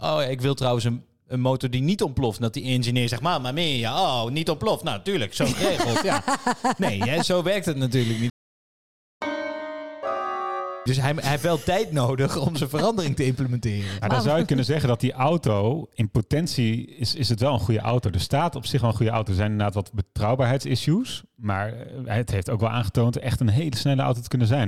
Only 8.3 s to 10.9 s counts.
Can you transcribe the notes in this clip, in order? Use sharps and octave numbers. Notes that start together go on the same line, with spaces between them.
D4 D#4 A#5 C6 C#7
F#4 C#5 E5 G5 D6 D#6